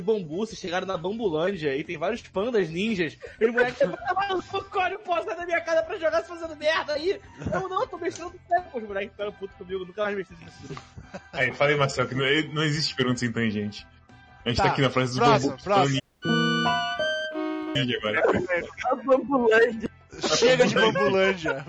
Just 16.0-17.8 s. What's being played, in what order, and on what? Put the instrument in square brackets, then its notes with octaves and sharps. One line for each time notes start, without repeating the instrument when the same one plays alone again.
[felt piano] E3 A#3 [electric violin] D6 F#6
[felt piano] F5 B5 E7
[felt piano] D#5 [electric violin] G6
[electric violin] D#4 F#4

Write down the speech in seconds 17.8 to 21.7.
ninja agora. A Bambulândia. Chega de Bambulândia.